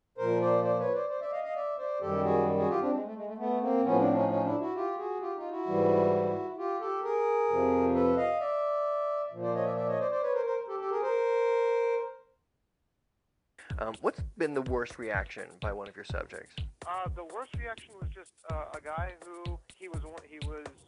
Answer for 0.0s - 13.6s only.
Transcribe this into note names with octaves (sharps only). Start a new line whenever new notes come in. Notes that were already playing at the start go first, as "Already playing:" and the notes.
A#2 F3 A#4 C5
C5 D5
C5 D5
B4 C#5
C5 D5
C5 D5
D5 E5
D#5 F5
D#5 F5
D5 E5
C5 D5
F#2 D#3 G3 G4 A4
F#4 G#4
F#4 G#4
F4 G4
C4 D4
G#3
A3
G#3
A3
A3 B3
A#3 C4
A2 F3 B3 C#4
C4 D4
C#4 D#4
C#4 D#4
D4 E4
E4 F#4
F4 G4
F#4 G#4
F4 G4
D#4 F4
E4 F#4
G#2 E3 G3
F4 G4
G4 A4
G#4 A#4
F2 C3 F3
A4 B4
D#5 F5
D5 E5
A#2 F3
C5 D5
C#5 D#5
D5 E5
D5 E5
C#5 D#5
C5 D5
C5 D5
B4 C#5
A#4 C5
A#4 C5
G4 A4
G4 A4
G#4 A#4
A#4 C5